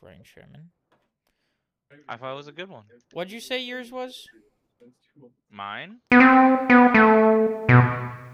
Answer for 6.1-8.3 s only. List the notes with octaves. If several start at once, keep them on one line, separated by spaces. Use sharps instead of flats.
B3
C4
B3
A3
B2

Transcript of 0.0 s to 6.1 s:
Ryan Sherman. I thought it was a good one. What'd you say yours was? Mine?